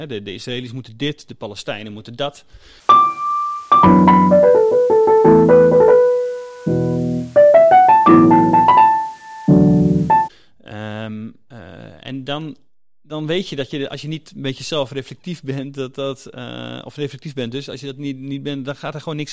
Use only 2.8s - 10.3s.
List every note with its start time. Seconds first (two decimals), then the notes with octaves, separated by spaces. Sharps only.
2.89 D6
3.72 D6
3.83 F#2 E3 B3 D4 B5
4.08 B5
4.31 D5
4.43 B4
4.55 A4
4.71 B4
4.90 A4
5.07 A4
5.24 E2 E3 A3 A4
5.49 B4
5.71 B4
5.80 A4
5.88 B4
6.66 E2 B2 B3
7.36 D5
7.54 E5
7.71 F#5
7.88 A5
8.06 B1 A2 E3 D6
8.31 A5
8.53 A5
8.68 B5
8.77 A5
9.48 E1 D2 D3 F#3 D4
10.10 A5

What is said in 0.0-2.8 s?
Hè. De, de Israëli's moeten dit, de Palestijnen moeten dat.